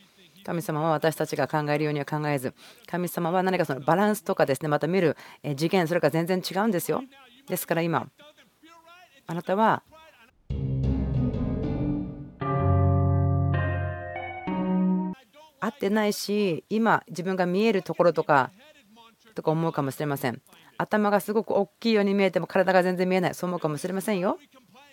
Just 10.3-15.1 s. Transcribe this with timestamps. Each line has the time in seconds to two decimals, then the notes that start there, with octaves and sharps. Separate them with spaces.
10.50 C2
10.83 C2 C3 D#3 G#3
11.13 D#1 A2 B3
11.33 F1 D3 G#3
11.62 D1 B1 C#3 D4
12.41 C#3 F3 G4
12.60 F#2
13.54 F4 C5 D#5
14.16 F#5
14.47 F#3 D#4